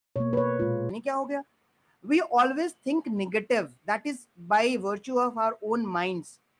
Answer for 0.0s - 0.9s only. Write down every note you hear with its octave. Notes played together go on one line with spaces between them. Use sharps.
B2 A#3 C#5
B4
C#5
A#2 G#3 F4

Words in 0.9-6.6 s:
नहीं क्या हो गया? We always think negative that is by virtue of our own minds